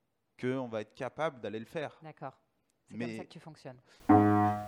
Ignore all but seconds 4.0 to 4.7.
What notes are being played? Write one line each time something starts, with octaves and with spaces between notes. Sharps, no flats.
G#2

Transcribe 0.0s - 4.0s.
qu'on va être capable d'aller le faire. D'accord. C'est comme ça que tu fonctionnes.